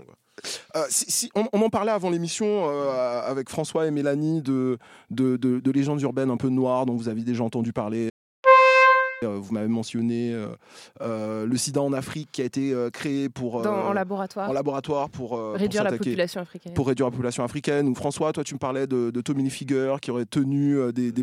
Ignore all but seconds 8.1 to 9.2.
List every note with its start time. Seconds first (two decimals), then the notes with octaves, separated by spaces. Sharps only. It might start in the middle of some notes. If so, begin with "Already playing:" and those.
8.47 C5